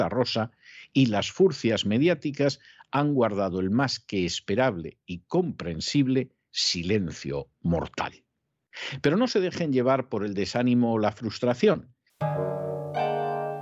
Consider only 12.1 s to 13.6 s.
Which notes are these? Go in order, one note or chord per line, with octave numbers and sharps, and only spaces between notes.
D3 D#5 G#5
F#2
G#3 A#3 F#5 G5 A5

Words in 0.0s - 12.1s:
la Rosa y las furcias mediáticas han guardado el más que esperable y comprensible silencio mortal. Pero no se dejen llevar por el desánimo o la frustración.